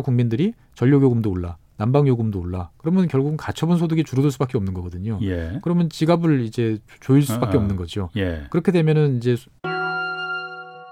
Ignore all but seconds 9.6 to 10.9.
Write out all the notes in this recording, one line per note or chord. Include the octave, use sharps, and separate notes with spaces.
E3 F#4 F6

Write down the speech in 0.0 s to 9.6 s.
국민들이 전력 요금도 올라 난방 요금도 올라 그러면 결국은 가처분 소득이 줄어들 수밖에 없는 거거든요. 예. 그러면 지갑을 이제 조일 수밖에 어, 어. 없는 거죠. 예. 그렇게 되면은 이제